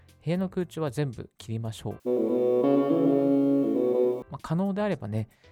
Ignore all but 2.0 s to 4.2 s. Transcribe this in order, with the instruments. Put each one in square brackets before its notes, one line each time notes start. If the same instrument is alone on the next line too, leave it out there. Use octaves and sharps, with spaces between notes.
[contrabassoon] B2
A2
B2
C#3
C#3
E3
C#3
A2
B2
B2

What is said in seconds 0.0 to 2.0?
部屋の空調は全部切りましょう。